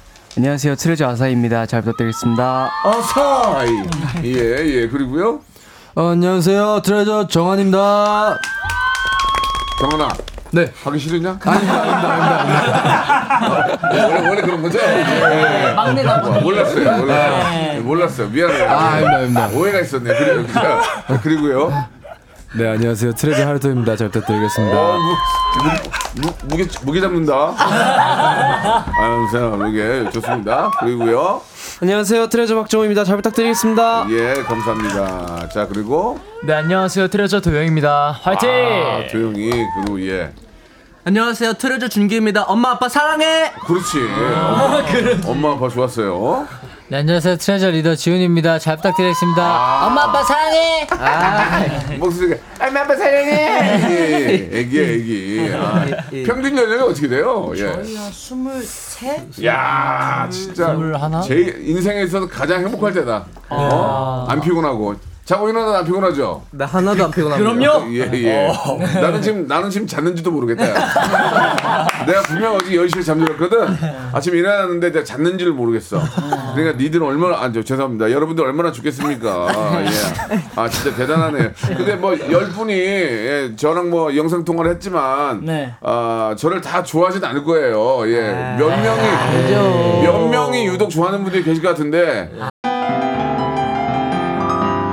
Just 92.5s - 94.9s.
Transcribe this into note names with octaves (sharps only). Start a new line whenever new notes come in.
B3 G5
F5
C3
G5
D2
G#5
C3 B5
G5
D2
F5
C3
G5
F3 G5
G2 D6
D#6
G2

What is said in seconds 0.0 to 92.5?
안녕하세요 트레저 아사입니다. 잘 부탁드리겠습니다. 아사이. 예 예 그리고요. 어, 안녕하세요 트레저 정한입니다. 정원아. 네. 하기 싫으냐? 원래 원래 그런 거죠? 예. 막내다, 뭐, 몰랐어요. 몰랐어요. 네. 몰랐어요. 미안해요. 아, 아닙니다, 아닙니다. 오해가 있었네. 그리고 자, 그리고요. 네 안녕하세요 트레저 하루토입니다. 잘 부탁드리겠습니다. 어, 무, 무, 무게 무게 잡는다. 아유, 자, 무게 좋습니다. 그리고요. 안녕하세요 트레저 박정호입니다. 잘 부탁드리겠습니다. 예, 감사합니다. 자, 그리고 네 안녕하세요 트레저 도영입니다. 화이팅! 아, 조용히 그리고 예. 안녕하세요 트레저 준기입니다 엄마 아빠 사랑해 그렇지. 엄마 아빠 좋았어요. 네 안녕하세요 트레저 리더 지훈입니다. 잘 부탁드리겠습니다. 엄마, 아빠 사랑해! 목소리가 엄마 아빠 사랑해. 예, 예. 애기 애기. 아, 평균 연령이 어떻게 돼요? 예. 저희가 23? 야, 진짜 스물하나? 제 인생에서 가장 행복할 때다. 어? 안 피곤하고. 자고 일어나도 안 피곤하죠? 나 하나도 안 피곤합니다 그럼요. 예, 예. 나는 지금, 나는 지금 잤는지도 모르겠다. 내가 분명 어제 10시에 잠들었거든. 아침에 일어났는데 내가 잤는지를 모르겠어. 그러니까 니들은 얼마나, 아, 저, 죄송합니다. 여러분들 얼마나 죽겠습니까. 예. 아, 진짜 대단하네요. 근데 뭐, 10분이, 예, 저랑 뭐, 영상통화를 했지만, 네. 아, 저를 다 좋아하진 않을 거예요. 예. 몇 명이, 몇 명이 유독 좋아하는 분들이 계실 것 같은데,